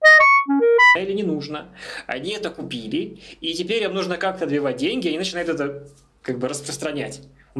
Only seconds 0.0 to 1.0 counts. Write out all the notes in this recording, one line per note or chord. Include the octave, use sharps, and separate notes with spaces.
D#5
C#6
C#4
A#4
B5